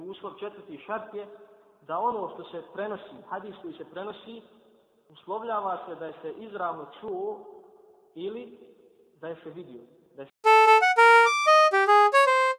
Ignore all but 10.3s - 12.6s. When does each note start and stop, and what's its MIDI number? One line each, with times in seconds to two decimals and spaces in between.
10.45 10.65 69
10.67 10.77 69
10.82 10.91 78
10.98 11.25 70
11.26 11.46 86
11.47 11.67 75
11.73 11.84 67
11.87 12.06 68
12.13 12.24 73
12.27 12.51 72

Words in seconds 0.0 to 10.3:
uslov, četvrti šart je da ono što se prenosi, hadis koji se prenosi, uslovljava se da je se izravno čuo ili da je se vidio, da je